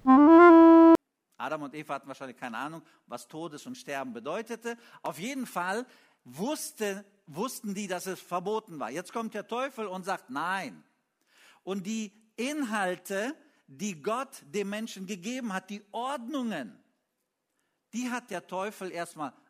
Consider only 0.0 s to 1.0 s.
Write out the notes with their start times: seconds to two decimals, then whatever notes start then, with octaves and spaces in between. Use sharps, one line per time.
0.07 C4
0.17 D4
0.28 E4
0.39 F4
0.50 E4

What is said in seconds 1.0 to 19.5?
Adam und Eva hatten wahrscheinlich keine Ahnung, was Todes und Sterben bedeutete. Auf jeden Fall wusste, wussten die, dass es verboten war. Jetzt kommt der Teufel und sagt nein. Und die Inhalte, die Gott dem Menschen gegeben hat, die Ordnungen, die hat der Teufel erstmal